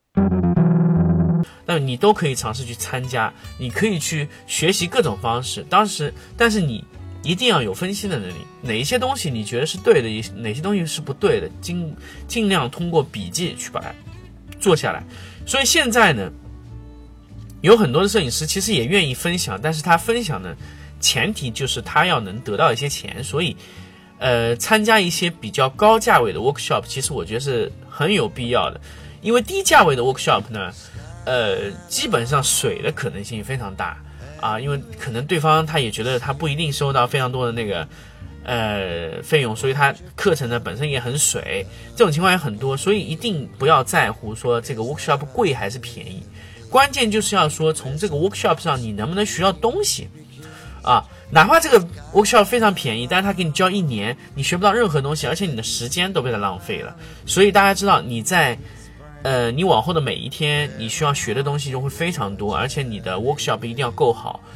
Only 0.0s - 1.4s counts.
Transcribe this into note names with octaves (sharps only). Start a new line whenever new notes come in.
F2 G3
F#3
F3
C3 E3 F#3
F2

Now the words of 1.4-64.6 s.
那你都可以尝试去参加，你可以去学习各种方式。当时，但是你一定要有分析的能力，哪一些东西你觉得是对的，哪些东西是不对的，尽尽量通过笔记去把它做下来。所以现在呢，有很多的摄影师其实也愿意分享，但是他分享的前提就是他要能得到一些钱。所以，呃，参加一些比较高价位的 workshop，其实我觉得是很有必要的，因为低价位的 workshop 呢。呃，基本上水的可能性非常大啊，因为可能对方他也觉得他不一定收到非常多的那个呃费用，所以他课程呢本身也很水，这种情况也很多，所以一定不要在乎说这个 workshop 贵还是便宜，关键就是要说从这个 workshop 上你能不能学到东西 啊，哪怕这个 workshop 非常便宜，但是他给你教一年，你学不到任何东西，而且你的时间都被他浪费了，所以大家知道你在。呃，你往后的每一天，你需要学的东西就会非常多，而且你的 workshop 一定要够好，